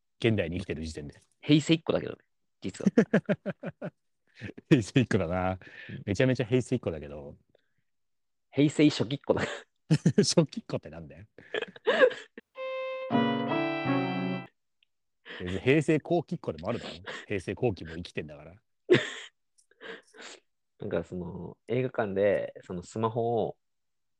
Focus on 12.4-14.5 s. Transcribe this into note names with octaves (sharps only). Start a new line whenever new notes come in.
C5
A#2 C#3 A#3 B4
D3 E4 E5 G5
C3 F#3 C#4